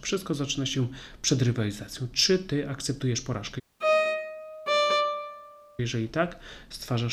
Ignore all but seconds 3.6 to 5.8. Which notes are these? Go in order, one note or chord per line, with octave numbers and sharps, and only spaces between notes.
D#5
D5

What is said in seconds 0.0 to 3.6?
wszystko zaczyna się przed rywalizacją. Czy ty akceptujesz porażkę?